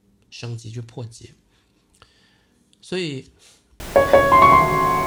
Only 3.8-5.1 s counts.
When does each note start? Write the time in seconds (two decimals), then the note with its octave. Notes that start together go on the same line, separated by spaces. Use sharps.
3.96 C#5
4.13 C#5
4.32 C6
4.42 C#6
4.52 C6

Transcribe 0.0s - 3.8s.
升级、去破解。所以，